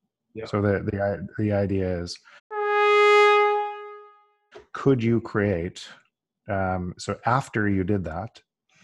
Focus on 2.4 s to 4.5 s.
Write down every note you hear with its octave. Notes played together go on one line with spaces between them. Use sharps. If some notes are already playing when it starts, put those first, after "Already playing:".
G#4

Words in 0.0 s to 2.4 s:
yeah. so the the the idea is